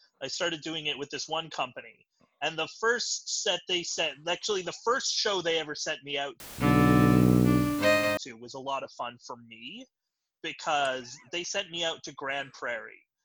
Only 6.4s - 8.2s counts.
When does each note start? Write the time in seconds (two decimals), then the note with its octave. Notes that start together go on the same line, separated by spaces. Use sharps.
6.60 B1 D3
7.44 D4
7.78 G#2 C5 D#5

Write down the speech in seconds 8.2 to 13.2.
to was a lot of fun for me because they sent me out to Grande Prairie,